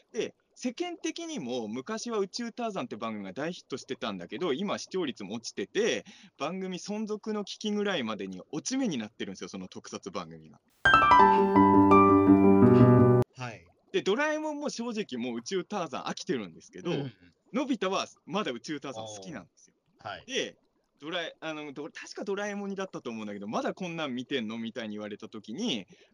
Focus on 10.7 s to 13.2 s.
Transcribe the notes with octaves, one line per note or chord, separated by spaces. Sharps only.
G6
E6
D6
B5
G3 A5
G3
G2 B5
G2
G3 D6
G2
G2
G3
B2
B2
B2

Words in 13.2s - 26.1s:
はい。で、ドラえもんも正直もう宇宙ターザン飽きてるんですけど、うんのび太はまだ宇宙ターザン好きなんですよ。はい。で、ドラえ、あの、ど確かドラえもんにだったと思うんだけど、まだこんなん見てんのみたいに言われたときに、